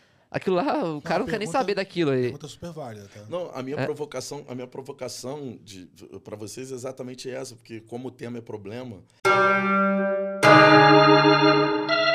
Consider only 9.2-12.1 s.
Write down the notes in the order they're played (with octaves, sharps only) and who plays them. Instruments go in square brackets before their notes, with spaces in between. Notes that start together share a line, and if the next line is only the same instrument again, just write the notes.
[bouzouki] G3
[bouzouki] D3 G#3 [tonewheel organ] D#4 G#4 F6
[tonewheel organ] E5 F6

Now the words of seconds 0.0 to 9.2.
aquilo lá, o cara não, quer nem saber daquilo. aí. Pergunta super válida, tá? Não, a minha É. provocação, a minha provocação de, para vocês é exatamente essa, porque como o tema é problema,